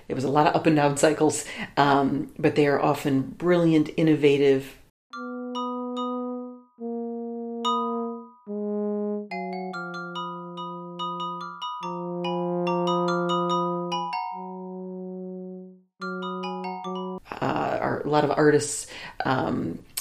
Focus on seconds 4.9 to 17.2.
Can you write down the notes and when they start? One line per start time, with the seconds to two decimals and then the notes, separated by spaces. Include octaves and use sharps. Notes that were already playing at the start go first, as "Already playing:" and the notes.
5.13 B3 D6 F6
5.55 B5 D#6
5.97 B5 D#6
6.81 A#3
7.65 B5 D#6
8.49 G#3
9.31 F#3 F5 G#5
9.53 F#5
9.73 F3 D6 F6
9.94 D6 F6
10.15 B5 D#6
10.57 B5 D#6
10.99 B5 D#6
11.20 B5 D#6
11.41 D6 F6
11.62 B5 D#6
11.83 F3 A#5 D6
12.24 G#5 B5
12.67 A#5 D6
12.87 B5 D#6
13.08 D6 F6
13.29 B5 D#6
13.50 B5 D#6
13.92 G#5 B5
14.13 F#5 A#5
14.34 F#3
16.02 F#3 D6 F6
16.22 B5 D#6
16.43 G#5 B5
16.64 F#5 A#5
16.84 F#3 D6
16.95 B5